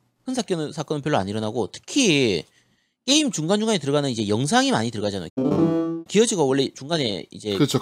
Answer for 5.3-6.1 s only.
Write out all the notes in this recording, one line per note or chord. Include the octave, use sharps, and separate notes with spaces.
C3
D3
G2
E3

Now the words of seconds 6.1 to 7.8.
기어즈가 원래 중간에 이제 그렇죠.